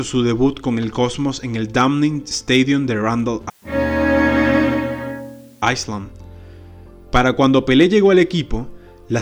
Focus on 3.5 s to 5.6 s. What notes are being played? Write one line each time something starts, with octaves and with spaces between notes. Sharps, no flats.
D#2 B2 C#4 D#4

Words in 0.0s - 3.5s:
su debut con el Cosmos en el Downing Stadium de Randall